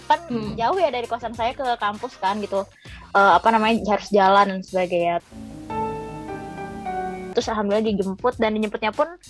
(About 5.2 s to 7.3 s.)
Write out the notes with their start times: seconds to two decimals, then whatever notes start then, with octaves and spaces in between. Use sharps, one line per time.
5.31 A1
5.50 D#3
5.70 A1 A4 A5
5.89 D#3
6.08 D#3
6.28 A1 G4 G5
6.48 F#3
6.57 G4 G5
6.67 A1
6.85 F#3 F#4 F#5
7.06 F#3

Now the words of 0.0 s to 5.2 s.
Kan Hmm. jauh ya dari kosan saya ke kampus kan gitu. Eh, apa namanya harus jalan dan sebagainya.